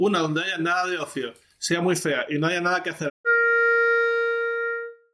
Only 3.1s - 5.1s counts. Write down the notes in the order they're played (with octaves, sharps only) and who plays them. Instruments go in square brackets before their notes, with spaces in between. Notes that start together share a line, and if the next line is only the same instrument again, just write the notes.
[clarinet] A#4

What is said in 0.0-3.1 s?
Una donde haya nada de ocio, sea muy fea y no haya nada que hacer